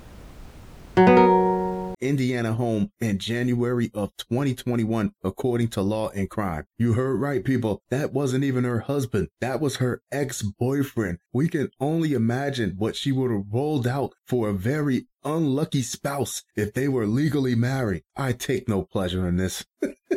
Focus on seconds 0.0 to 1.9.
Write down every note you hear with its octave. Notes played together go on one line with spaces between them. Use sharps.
F#3
B3
A#4